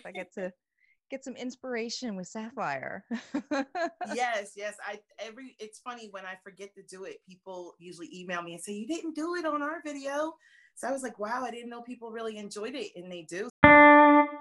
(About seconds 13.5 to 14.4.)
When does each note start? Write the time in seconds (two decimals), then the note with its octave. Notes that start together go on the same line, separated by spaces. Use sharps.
13.64 D4